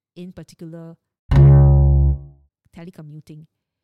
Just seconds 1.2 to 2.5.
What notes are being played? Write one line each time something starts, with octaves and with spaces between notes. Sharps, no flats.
C#2 C#3